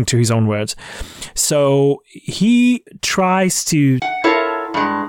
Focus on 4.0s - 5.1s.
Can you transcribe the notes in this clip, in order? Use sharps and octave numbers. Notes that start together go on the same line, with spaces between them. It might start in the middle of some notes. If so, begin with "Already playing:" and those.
F#5
E4 F4 A4 A#4 C#5
G2 G#3